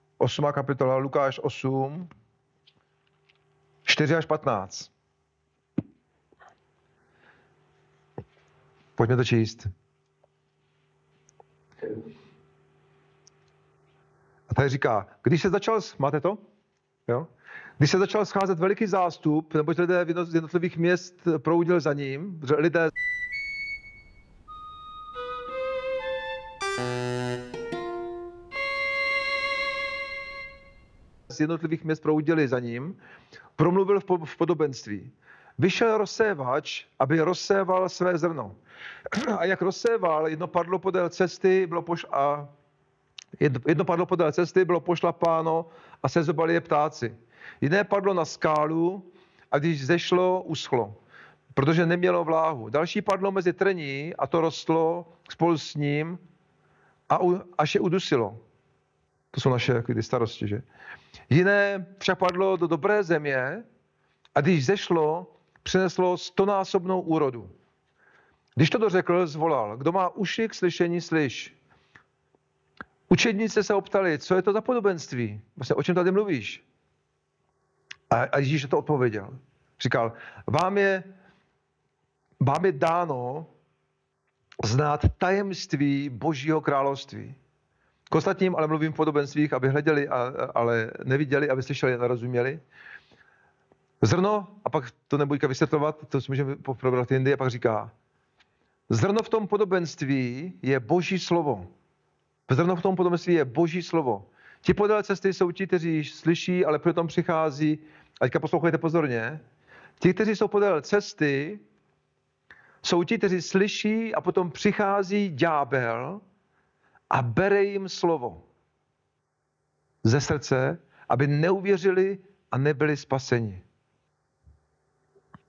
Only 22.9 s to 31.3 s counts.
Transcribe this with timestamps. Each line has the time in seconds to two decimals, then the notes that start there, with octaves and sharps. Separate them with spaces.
22.96 B6
23.32 C#7
24.48 D#6
25.15 B4
25.49 C5
25.99 A5
26.61 G4 D6
26.78 B2
27.54 A#4
27.72 F4
28.53 C#5 C7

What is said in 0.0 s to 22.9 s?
8. kapitola, Lukáš 8, 4 až 15. Pojďme to číst. A tady říká, když se začal, máte to? Jo? Když se začal scházet veliký zástup, nebo lidé z jednotlivých měst proudili za ním, lidé